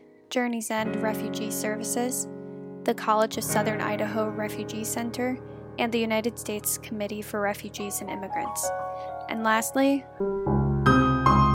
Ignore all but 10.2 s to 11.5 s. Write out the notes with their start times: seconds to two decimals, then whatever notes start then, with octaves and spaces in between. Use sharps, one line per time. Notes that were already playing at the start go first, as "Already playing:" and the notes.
Already playing: G3
10.46 C#2
10.86 C3 D#6 G6
11.26 C#2 C6 D#6